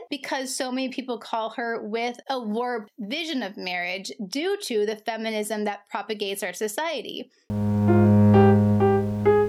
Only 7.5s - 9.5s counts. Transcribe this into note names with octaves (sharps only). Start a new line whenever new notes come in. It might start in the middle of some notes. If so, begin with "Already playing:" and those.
Already playing: G#2
F4
G4
G4
G#4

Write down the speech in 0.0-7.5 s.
because so many people call her with a warped vision of marriage due to the feminism that propagates our society.